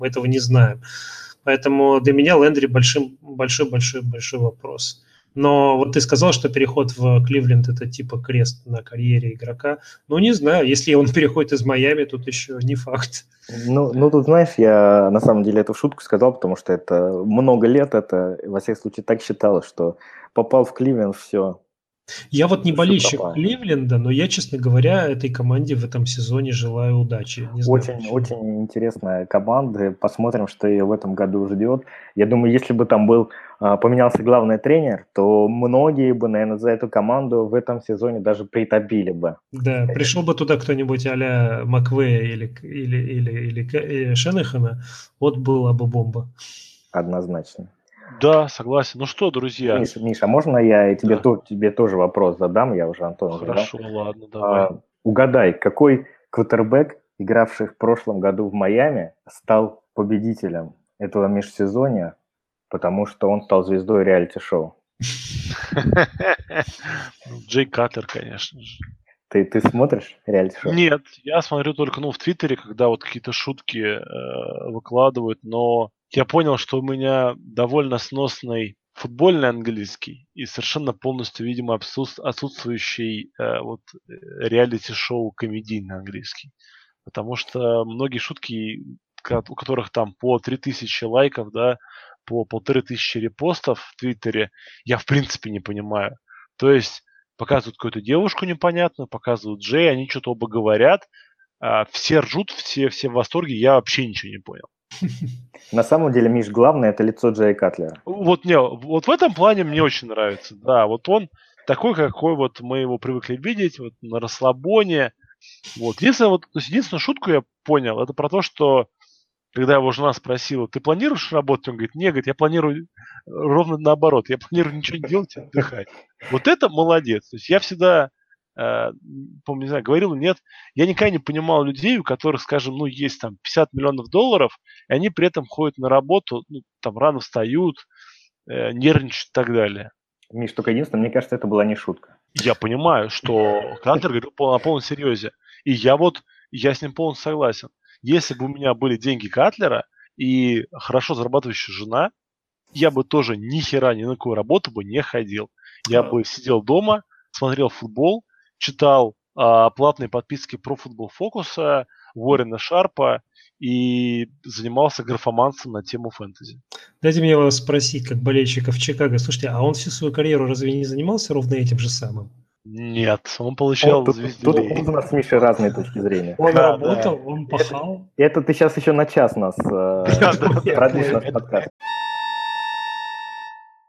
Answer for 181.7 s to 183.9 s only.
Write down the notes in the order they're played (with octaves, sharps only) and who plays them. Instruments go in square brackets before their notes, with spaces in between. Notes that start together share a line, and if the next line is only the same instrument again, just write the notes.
[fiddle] A5 A#5